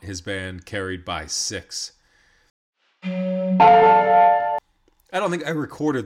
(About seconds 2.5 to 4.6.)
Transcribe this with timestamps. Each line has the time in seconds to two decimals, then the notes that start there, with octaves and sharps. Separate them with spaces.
3.03 F#3
3.60 A4 F5 A5
3.84 D5